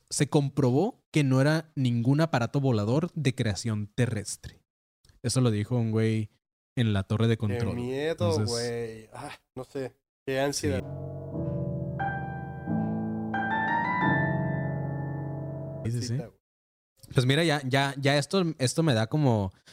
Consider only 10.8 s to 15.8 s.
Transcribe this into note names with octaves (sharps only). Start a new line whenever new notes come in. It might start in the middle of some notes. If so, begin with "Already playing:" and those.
Already playing: F#1 F#2 D3
F#1 E2 B2
G5 G6
A1 A2 E3
G5 G6
A5 A6
A#5 A#6
B5 B6
G#1 F#2 C#3 E3 A5 A6